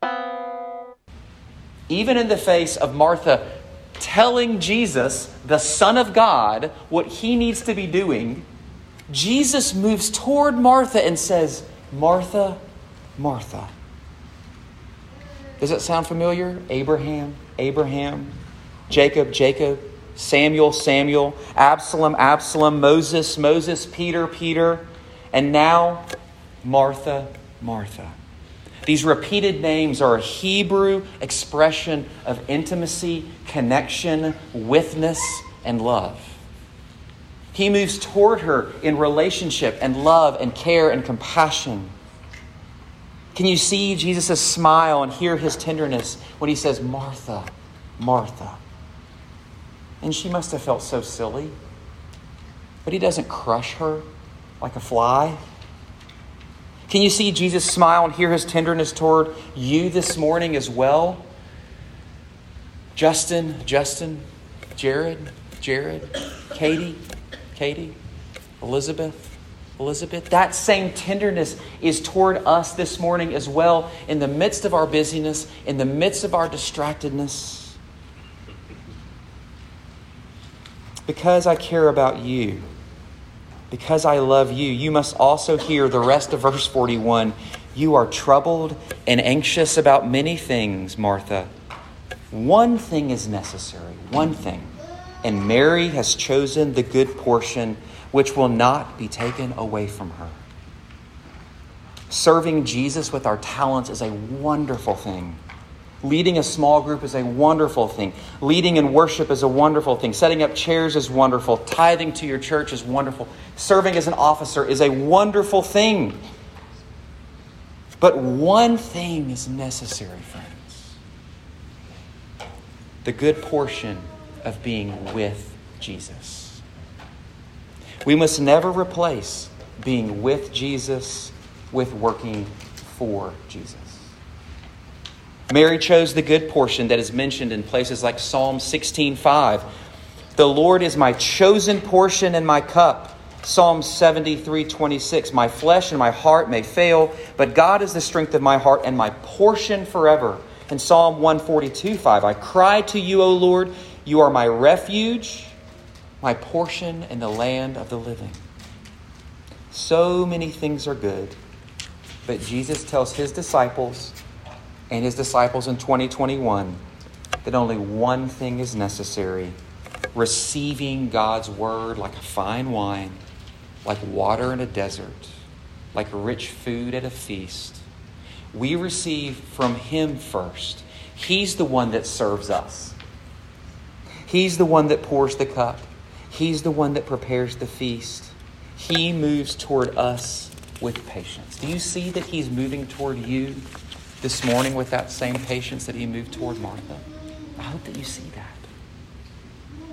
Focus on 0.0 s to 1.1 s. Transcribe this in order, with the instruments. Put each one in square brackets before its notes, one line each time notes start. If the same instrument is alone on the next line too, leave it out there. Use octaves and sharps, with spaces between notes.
[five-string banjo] B3 C4 [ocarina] F5